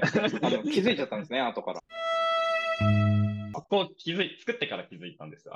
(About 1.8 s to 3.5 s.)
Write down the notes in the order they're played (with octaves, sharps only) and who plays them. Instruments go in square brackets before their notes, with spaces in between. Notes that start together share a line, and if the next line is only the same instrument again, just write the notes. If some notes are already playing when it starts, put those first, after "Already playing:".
[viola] E5
[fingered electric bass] G#2